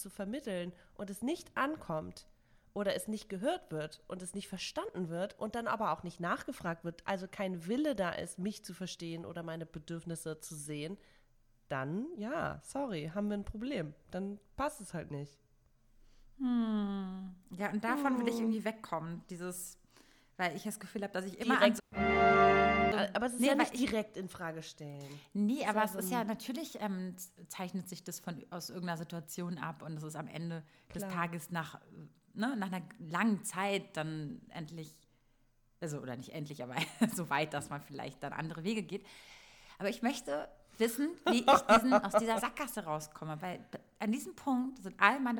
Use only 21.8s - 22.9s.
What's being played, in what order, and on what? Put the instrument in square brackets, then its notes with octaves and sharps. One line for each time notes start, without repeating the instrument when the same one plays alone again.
[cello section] D2 G3 G4 F5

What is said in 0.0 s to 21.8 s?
zu vermitteln und es nicht ankommt oder es nicht gehört wird und es nicht verstanden wird und dann aber auch nicht nachgefragt wird, also kein Wille da ist, mich zu verstehen oder meine Bedürfnisse zu sehen, dann ja, sorry, haben wir ein Problem. Dann passt es halt nicht. Hm. Ja, und davon will ich irgendwie wegkommen. Dieses, weil ich das Gefühl habe, dass ich immer direkt,